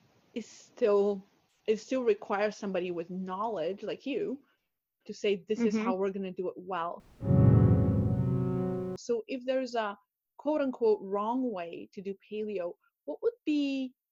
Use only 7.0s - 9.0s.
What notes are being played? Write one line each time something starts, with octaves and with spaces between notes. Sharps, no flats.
G#1 F2 A#2 C#3 E3 F#3
C3 F#3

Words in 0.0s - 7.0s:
is still it still requires somebody with knowledge like you to say this is Mhm. how we're going to do it well.